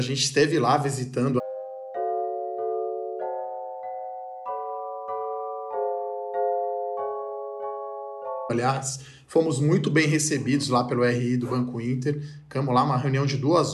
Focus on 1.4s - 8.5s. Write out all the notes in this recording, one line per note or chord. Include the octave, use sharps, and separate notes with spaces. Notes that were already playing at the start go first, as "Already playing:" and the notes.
Already playing: C5 D#5 G5
F#4 A4 C#5 F5
F#4 A4 C#5 F5
C5 D#5 F#5 A5
C5 D#5 F#5 A5
A4 C#5 F#5 B5 D6
A4 C#5 F#5 B5 D6
G#4 C5 F5 A5
G#4 C5 F5 A5
G#4 C#5 E5 G#5 C#6
G#4 C#5 E5 G#5 C#6
C5 E5 A5 C#6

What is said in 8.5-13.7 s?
aliás Fomos muito bem recebidos lá pelo RI do Banco Inter. Ficamos lá uma reunião de duas